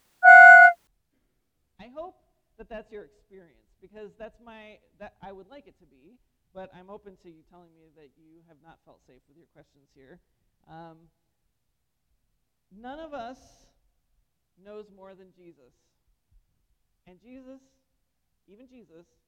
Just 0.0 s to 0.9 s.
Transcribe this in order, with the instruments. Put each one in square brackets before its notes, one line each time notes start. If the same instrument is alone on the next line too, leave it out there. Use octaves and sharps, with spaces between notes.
[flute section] F5 F#5 F#6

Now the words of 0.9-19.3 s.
I hope that that's your experience because that's my that I would like it to be, but I'm open to you telling me that you have not felt safe with your questions here. Um, none of us knows more than Jesus, and Jesus, even Jesus,